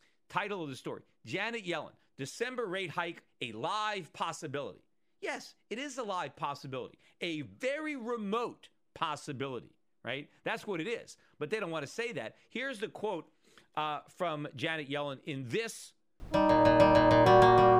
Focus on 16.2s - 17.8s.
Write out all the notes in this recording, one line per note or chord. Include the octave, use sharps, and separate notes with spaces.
G3 D#4
A#2
A#2
G3
A#2
A#2
G3 F#4
A#3
G3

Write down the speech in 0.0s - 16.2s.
Title of the story Janet Yellen, December rate hike, a live possibility. Yes, it is a live possibility, a very remote possibility, right? That's what it is. But they don't want to say that. Here's the quote uh, from Janet Yellen in this